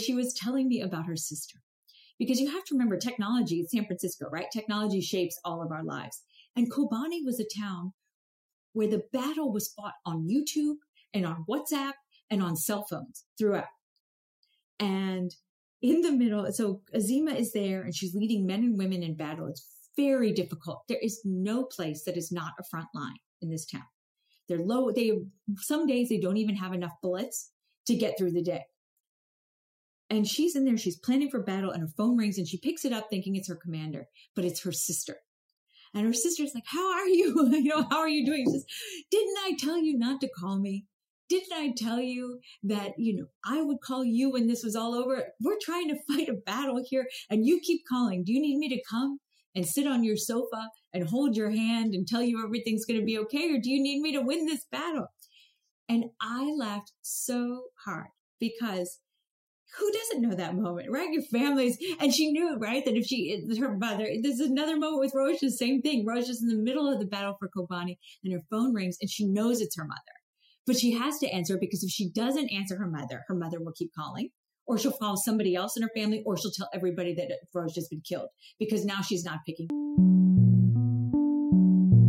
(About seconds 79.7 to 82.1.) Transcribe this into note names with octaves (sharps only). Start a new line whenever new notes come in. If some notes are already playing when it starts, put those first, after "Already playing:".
Already playing: D4
F#3
A#2
B3
D4
F#3
A#2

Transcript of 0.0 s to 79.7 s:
she was telling me about her sister. Because you have to remember technology, San Francisco, right? Technology shapes all of our lives. And Kobani was a town where the battle was fought on YouTube and on WhatsApp and on cell phones throughout. And in the middle, so Azima is there and she's leading men and women in battle. It's very difficult. There is no place that is not a front line in this town. They're low. They, some days they don't even have enough bullets to get through the day. And she's in there, she's planning for battle and her phone rings and she picks it up thinking it's her commander, but it's her sister. And her sister's like, how are you? you know, how are you doing? She says, didn't I tell you not to call me? Didn't I tell you that, you know, I would call you when this was all over? We're trying to fight a battle here and you keep calling. Do you need me to come and sit on your sofa and hold your hand and tell you everything's going to be okay? Or do you need me to win this battle? And I laughed so hard because who doesn't know that moment, right? Your families, and she knew, right, that if she, her mother, there's another moment with Rosh, the same thing. Rosh is in the middle of the battle for Kobani and her phone rings and she knows it's her mother, but she has to answer because if she doesn't answer her mother, her mother will keep calling or she'll call somebody else in her family or she'll tell everybody that Rosh has been killed because now she's not picking